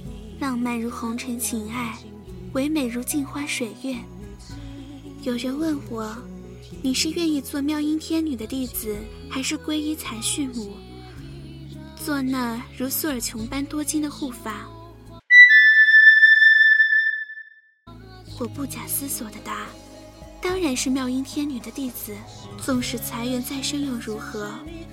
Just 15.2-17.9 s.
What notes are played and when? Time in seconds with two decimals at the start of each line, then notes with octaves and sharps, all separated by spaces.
15.31 B6
15.49 A6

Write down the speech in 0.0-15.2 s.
浪漫如红尘情爱，唯美如镜花水月。有人问我，你是愿意做妙音天女的弟子，还是皈依才绪母，做那如苏尔琼般多金的护法？